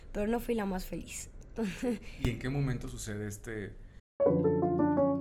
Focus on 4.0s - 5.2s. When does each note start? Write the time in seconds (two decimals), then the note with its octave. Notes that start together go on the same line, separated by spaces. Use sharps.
4.20 C#5
4.26 F#2 D3 F3 B4
4.44 A4
4.62 F4
4.79 D4
4.97 C#4